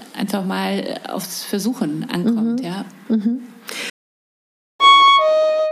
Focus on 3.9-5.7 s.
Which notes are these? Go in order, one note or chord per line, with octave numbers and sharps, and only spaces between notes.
C#6
D#5